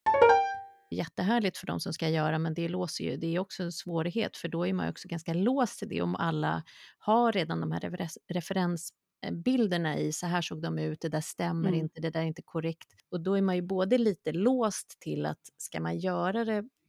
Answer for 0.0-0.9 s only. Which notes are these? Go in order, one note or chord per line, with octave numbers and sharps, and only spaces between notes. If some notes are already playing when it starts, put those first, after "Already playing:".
A5
C#5
A#4
G5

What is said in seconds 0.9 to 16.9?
jättehärligt för de som ska göra, men det låser ju, det är också en svårighet, för då är man ju också ganska låst till det om alla har redan de här referens bilderna i, så här såg de ut, det där stämmer mm. inte, det där är inte korrekt. Och då är man ju både lite låst till att ska man göra det